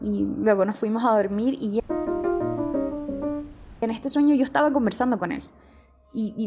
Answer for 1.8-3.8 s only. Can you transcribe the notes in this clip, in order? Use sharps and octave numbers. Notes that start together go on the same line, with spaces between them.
D#4 F4
G3 D#4 F4
F4 G4
A#2 D#4 F4
D4 E4
G3 C#4 D#4
D4
G2 C#4
D4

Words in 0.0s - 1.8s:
luego nos fuimos a dormir y